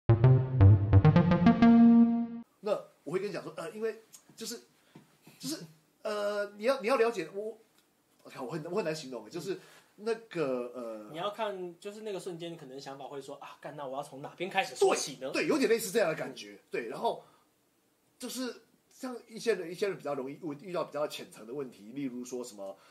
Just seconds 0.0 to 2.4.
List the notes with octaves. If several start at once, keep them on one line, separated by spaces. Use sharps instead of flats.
A#2
C3
G2
A2
G2
D#3
F3
F3
A#3
A#3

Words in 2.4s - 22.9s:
那我会跟你讲说，呃，因为就是就是呃，你要你要了解我，我看我很我很难形容，就是那个呃，你要看就是那个瞬间，你可能想法会说啊，干那我要从哪边开始做起呢？对，有点类似这样的感觉。对，然后就是像一些人一些人比较容易遇遇到比较浅层的问题，例如说什么